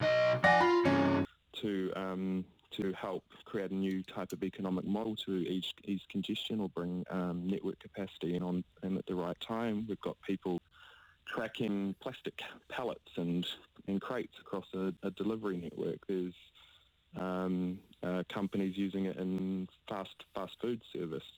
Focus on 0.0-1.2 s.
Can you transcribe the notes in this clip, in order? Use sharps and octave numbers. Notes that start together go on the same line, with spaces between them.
B1 D#5
F3 D5 F#5 G#5 A#6
F4 B5
G2 E3 C#4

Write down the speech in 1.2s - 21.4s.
to um, to help create a new type of economic model to ease, ease congestion or bring um, network capacity in on in at the right time. We've got people tracking plastic pallets and, and crates across a, a delivery network. There's um, uh, companies using it in fast fast food service.